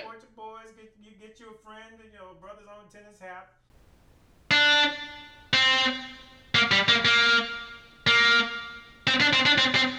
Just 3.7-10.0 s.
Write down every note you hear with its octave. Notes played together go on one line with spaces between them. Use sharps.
D4
C4
A#3
G3
A#3
A#3
A#3
C4
D4
C4
D4
C4
C4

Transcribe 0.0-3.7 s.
Support your boys. Get you get you a friend, you know, brothers on tennis hat.